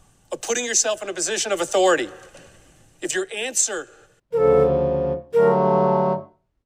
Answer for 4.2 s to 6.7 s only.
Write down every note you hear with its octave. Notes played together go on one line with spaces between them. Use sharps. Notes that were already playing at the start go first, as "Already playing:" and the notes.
D2 C#3 F3 A4 A#4
G2 D3 F#3 A3 A#4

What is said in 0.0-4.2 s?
of putting yourself in a position of authority? If your answer